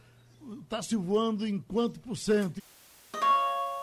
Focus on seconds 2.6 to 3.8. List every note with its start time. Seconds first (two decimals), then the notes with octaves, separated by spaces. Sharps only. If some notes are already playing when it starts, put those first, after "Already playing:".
3.14 D#5
3.22 C#5 F5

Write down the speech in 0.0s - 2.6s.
Está é, se voando em quanto por cento?